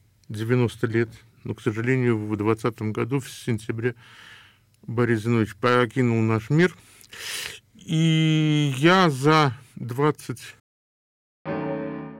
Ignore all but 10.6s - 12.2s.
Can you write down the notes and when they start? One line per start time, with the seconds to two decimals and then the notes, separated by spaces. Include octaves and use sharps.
11.46 D#2 D#3 F#3 A3 C#4